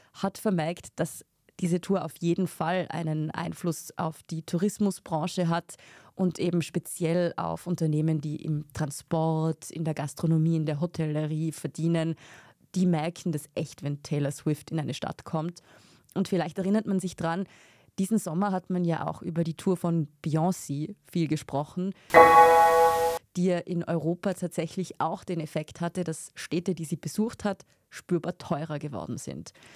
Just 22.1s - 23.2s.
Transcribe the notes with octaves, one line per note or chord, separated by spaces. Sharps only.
B4 E5 G#5 C#6 A#6 B6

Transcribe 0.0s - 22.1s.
hat vermerkt, dass diese Tour auf jeden Fall einen Einfluss auf die Tourismusbranche hat und eben speziell auf Unternehmen, die im Transport, in der Gastronomie, in der Hotellerie verdienen. Die merken das echt, wenn Taylor Swift in eine Stadt kommt. Und vielleicht erinnert man sich dran, diesen Sommer hat man ja auch über die Tour von Beyoncé viel gesprochen,